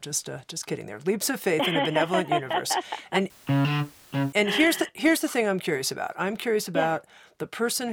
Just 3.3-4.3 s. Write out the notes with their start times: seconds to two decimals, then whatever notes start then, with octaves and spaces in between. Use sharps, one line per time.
3.49 C#3
3.65 D3
4.14 C#3